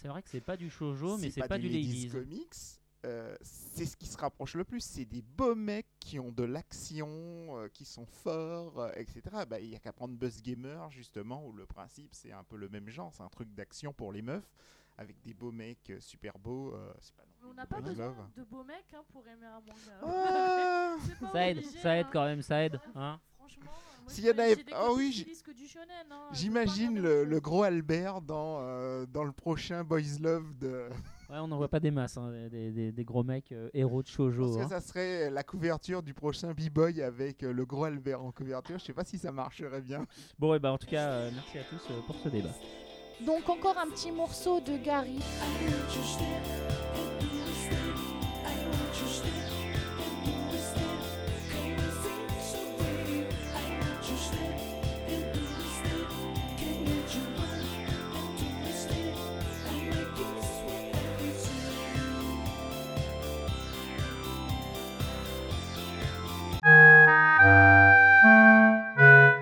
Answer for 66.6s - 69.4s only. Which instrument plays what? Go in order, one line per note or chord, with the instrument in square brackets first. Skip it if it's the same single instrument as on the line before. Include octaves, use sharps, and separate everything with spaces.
[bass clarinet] D#3 [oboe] G#5
[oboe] D#4
[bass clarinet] G2 [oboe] G5
[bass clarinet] A3
[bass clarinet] C#3 [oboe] B4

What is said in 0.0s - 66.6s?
C'est vrai que c'est pas du shoujo, mais c'est pas, du ladies. comics. Euh, c'est ce qui se rapproche le plus. C'est des beaux mecs qui ont de l'action, euh, qui sont forts, euh, etc. Bah, Il y a qu'à prendre Buzz Gamer, justement, où le principe, c'est un peu le même genre. C'est un truc d'action pour les meufs, avec des beaux mecs super beaux. euh, c'est pas non Mais on n'a pas besoin Love. de beaux mecs hein, pour aimer un manga. Ah C'est pas Ça aide, obligé, ça aide hein. quand même, ça aide. Hein Franchement, euh, S'il y en avait- des Ah oui, hein, J'imagine le, gros Albert dans, euh, dans le prochain Boys Love de. Ouais, on n'en voit pas des masses, hein, des, des- des gros mecs euh, héros de shoujo. que hein. ça serait la couverture du prochain B-Boy avec euh, le gros Albert en couverture. Je sais pas si ça marcherait bien. Bon, et bah en tout cas, euh, merci à tous euh, pour ce débat. Donc encore un petit morceau de Gary.